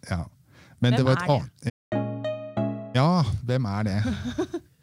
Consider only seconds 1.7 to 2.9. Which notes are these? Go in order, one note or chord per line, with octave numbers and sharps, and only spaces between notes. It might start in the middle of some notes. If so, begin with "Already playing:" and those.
A#2 G#3 C#4 D#5
D#5
A#2 G#3 C#4 E5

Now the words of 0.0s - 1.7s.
Ja. Men Hvem det var et er det?